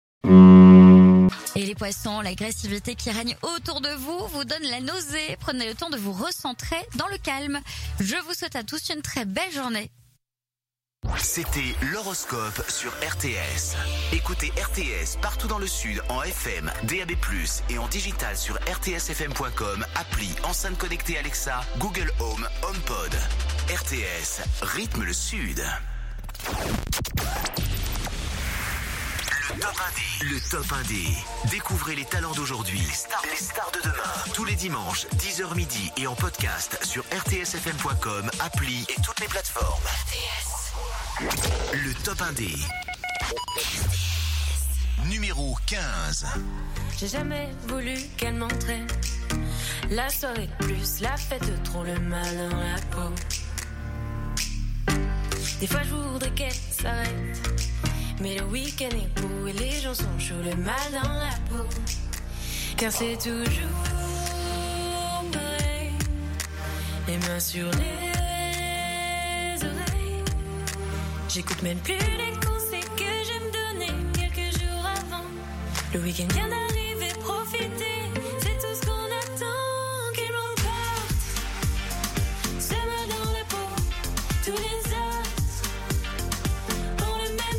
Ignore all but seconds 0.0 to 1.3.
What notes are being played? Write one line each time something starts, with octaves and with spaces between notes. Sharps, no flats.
F#2 F#3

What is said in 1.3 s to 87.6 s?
Et les poissons, l'agressivité qui règne autour de vous vous donne la nausée. Prenez le temps de vous recentrer dans le calme. Je vous souhaite à tous une très belle journée. C'était l'horoscope sur RTS. Écoutez RTS partout dans le Sud en FM, DAB+, et en digital sur rtsfm.com, appli, enceinte connectée Alexa, Google Home, HomePod. RTS, rythme le Sud. Le Top 1 Le Top 1 Découvrez les talents d'aujourd'hui, les stars, les stars de demain. Tous les dimanches, 10h midi et en podcast sur rtsfm.com, appli et toutes les plateformes. Le Top 1 Numéro 15. J'ai jamais voulu qu'elle m'entraîne. La soirée plus, la fête trop, le mal dans la peau. Des fois je voudrais qu'elle s'arrête. Mais le week-end est beau et les gens sont chauds, le mal dans la peau. Car c'est toujours pareil. Les mains sur les oreilles. J'écoute même plus les conseils que je me donnais quelques jours avant. Le week-end vient d'arriver,